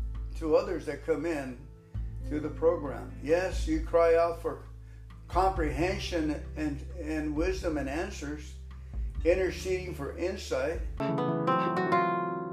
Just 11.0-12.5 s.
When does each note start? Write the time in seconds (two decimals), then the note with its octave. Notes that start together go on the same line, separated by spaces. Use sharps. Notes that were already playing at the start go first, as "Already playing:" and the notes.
Already playing: C#3 A3
11.09 E3
11.18 B3
11.28 E3
11.47 F#3 C4
11.67 F#3
11.77 F#4
11.86 F#3
11.92 F4